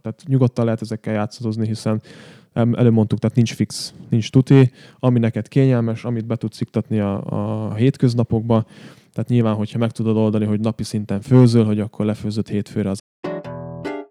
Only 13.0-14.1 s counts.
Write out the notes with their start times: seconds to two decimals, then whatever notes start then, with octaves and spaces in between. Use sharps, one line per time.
13.24 E3 F#3 G#3 D4 F#4
13.44 E2 B2
13.85 D4 G4 G#4 E5 F5